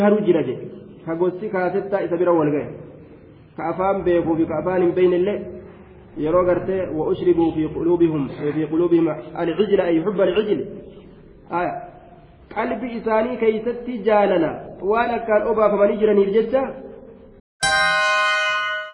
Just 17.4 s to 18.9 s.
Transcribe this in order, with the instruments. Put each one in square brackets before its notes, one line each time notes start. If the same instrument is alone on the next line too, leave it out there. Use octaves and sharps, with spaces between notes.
[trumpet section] D#5 [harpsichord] G5 [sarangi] C6 [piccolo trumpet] F#6